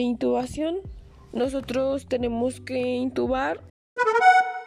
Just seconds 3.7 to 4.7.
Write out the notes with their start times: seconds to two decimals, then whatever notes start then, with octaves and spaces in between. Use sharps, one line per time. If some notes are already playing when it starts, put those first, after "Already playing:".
3.98 B4
4.06 A4
4.13 A#4
4.21 F#5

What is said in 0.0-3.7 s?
intubación, nosotros tenemos que intubar